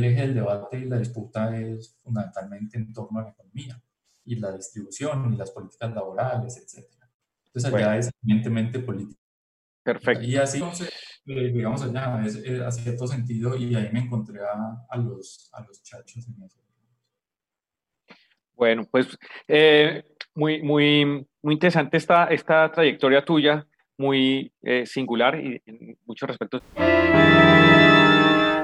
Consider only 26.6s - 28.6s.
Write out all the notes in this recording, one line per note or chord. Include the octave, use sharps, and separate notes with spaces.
F2 D4 E4 F4 C5 E5
G2 D#3 G#4 E6 A6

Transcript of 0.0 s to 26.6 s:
eje del debate y la disputa es fundamentalmente en torno a la economía y la distribución y las políticas laborales, etc. Entonces allá es evidentemente política. Perfecto. Y así eh, digamos allá, es, eh, hacía todo sentido y ahí me encontré a, los, a los chachos en eso. Bueno, pues eh, muy, muy, muy interesante esta, esta trayectoria tuya, muy singular y en muchos respectos